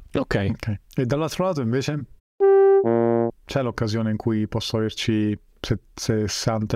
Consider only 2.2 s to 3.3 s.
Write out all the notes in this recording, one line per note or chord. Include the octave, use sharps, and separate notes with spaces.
G4
A#2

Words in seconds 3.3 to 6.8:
c'è l'occasione in cui posso averci 65-70?